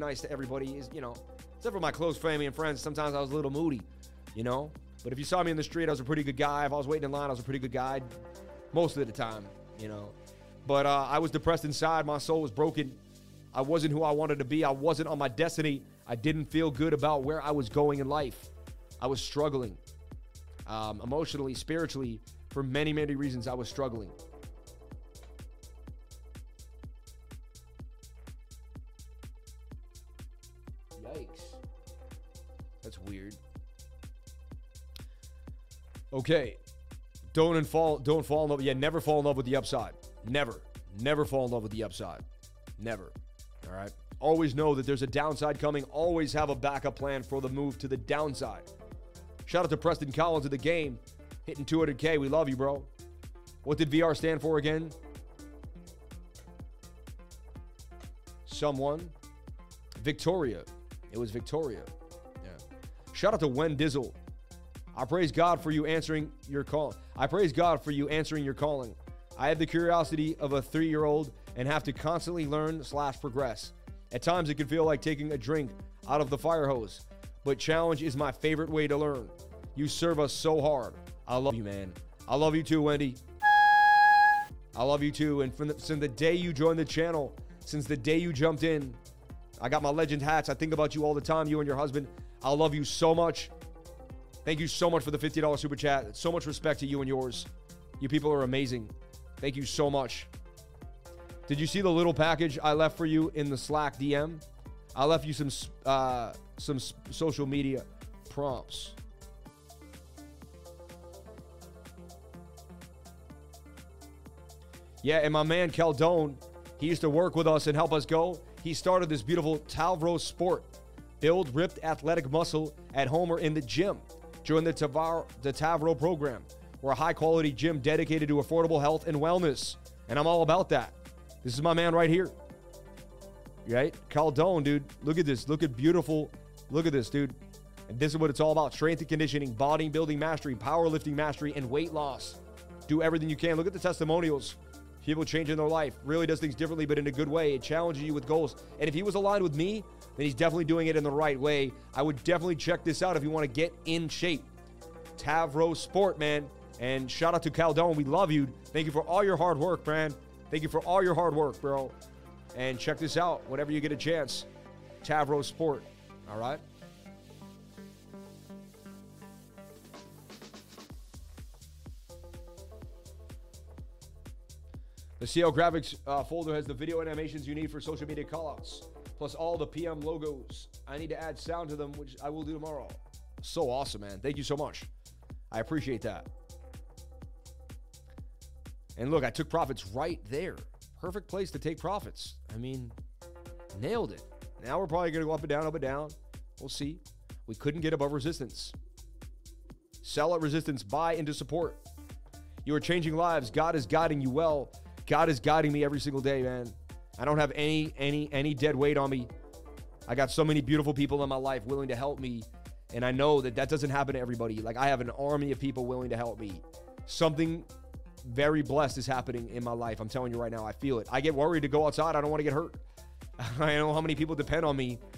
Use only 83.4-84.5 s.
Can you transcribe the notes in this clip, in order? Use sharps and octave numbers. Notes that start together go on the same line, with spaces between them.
G#5